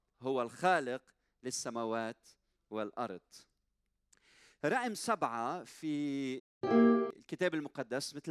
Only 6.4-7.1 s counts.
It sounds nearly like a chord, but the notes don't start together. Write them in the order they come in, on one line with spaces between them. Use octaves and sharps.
G4 E4 A#3